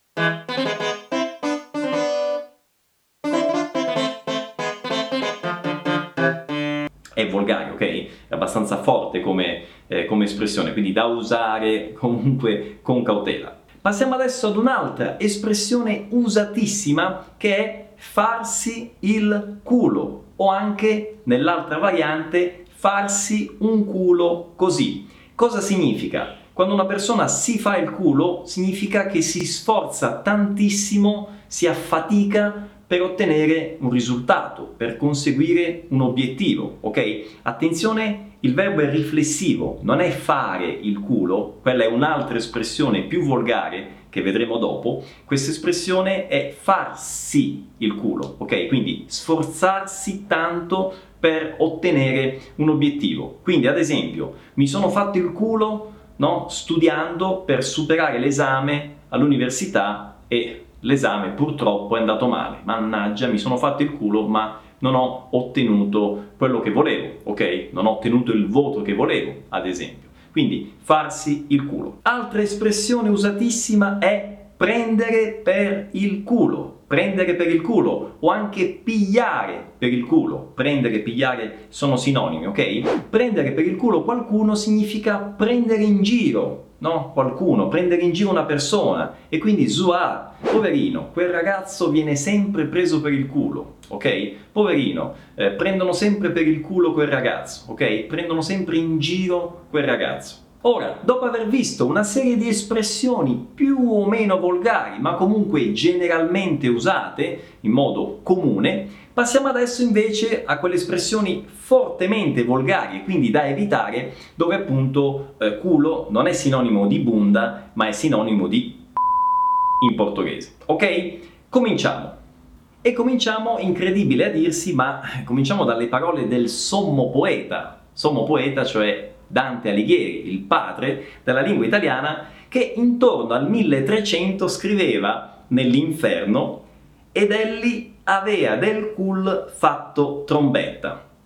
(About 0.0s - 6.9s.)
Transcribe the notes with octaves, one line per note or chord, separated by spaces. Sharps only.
E3 G#3
B3
C4
G#3 B3
G#3 B3
C4 E4
B3 D4
D4
C4
B3 D4
D4
C4 E4
E4
D4 F4
C4 E4
B3
A3 C4
A3 C4
G#3 B3
B3
A3 C4
C4
G#3 B3
F3 A3
D3 F3
D3 F3
C3 E3
D3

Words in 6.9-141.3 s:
è volgare, ok? È abbastanza forte come, eh, come espressione, quindi da usare comunque con cautela. Passiamo adesso ad un'altra espressione usatissima che è farsi il culo o anche nell'altra variante farsi un culo così. Cosa significa? Quando una persona si fa il culo significa che si sforza tantissimo, si affatica per ottenere un risultato, per conseguire un obiettivo, ok? Attenzione, il verbo è riflessivo, non è fare il culo, quella è un'altra espressione più volgare che vedremo dopo, questa espressione è farsi il culo, ok? Quindi sforzarsi tanto per ottenere un obiettivo. Quindi, ad esempio, mi sono fatto il culo no? studiando per superare l'esame all'università e l'esame purtroppo è andato male. Mannaggia, mi sono fatto il culo, ma non ho ottenuto quello che volevo, ok? Non ho ottenuto il voto che volevo, ad esempio. Quindi farsi il culo. Altra espressione usatissima è prendere per il culo. Prendere per il culo o anche pigliare per il culo. Prendere e pigliare sono sinonimi, ok? Prendere per il culo qualcuno significa prendere in giro, no? Qualcuno, prendere in giro una persona e quindi zuar, poverino, quel ragazzo viene sempre preso per il culo, ok? Poverino, eh, prendono sempre per il culo quel ragazzo, ok? Prendono sempre in giro quel ragazzo. Ora, dopo aver visto una serie di espressioni più o meno volgari, ma comunque generalmente usate in modo comune, passiamo adesso invece a quelle espressioni fortemente volgari e quindi da evitare, dove appunto eh, culo non è sinonimo di bunda, ma è sinonimo di in portoghese. Ok? Cominciamo. E cominciamo, incredibile a dirsi, ma cominciamo dalle parole del sommo poeta, sommo poeta, cioè Dante Alighieri, il padre della lingua italiana, che intorno al 1300 scriveva nell'inferno ed egli avea del cul fatto trombetta.